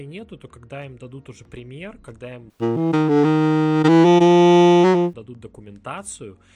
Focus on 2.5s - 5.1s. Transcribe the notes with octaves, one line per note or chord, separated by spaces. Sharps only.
A#2
E3
D#3
D3
D#3
D#3
E3
F3
F3
F#3
F3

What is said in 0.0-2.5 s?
нету, то когда им дадут уже пример, когда им